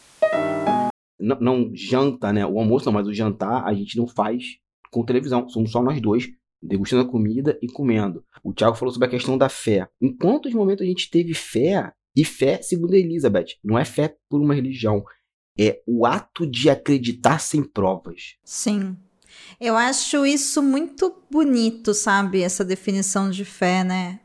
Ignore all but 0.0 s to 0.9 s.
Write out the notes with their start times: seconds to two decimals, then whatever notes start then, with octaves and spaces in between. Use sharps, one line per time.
0.22 D#5
0.33 G2 D#3 G3 E5
0.67 B2 G#3 G#5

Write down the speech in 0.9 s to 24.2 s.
não, não janta, né? O almoço não, mas o jantar a gente não faz com televisão. Somos só nós dois degustando a comida e comendo. O Tiago falou sobre a questão da fé. Em quantos momentos a gente teve fé, e fé, segundo Elizabeth, não é fé por uma religião, é o ato de acreditar sem provas. Sim. Eu acho isso muito bonito, sabe? Essa definição de fé, né?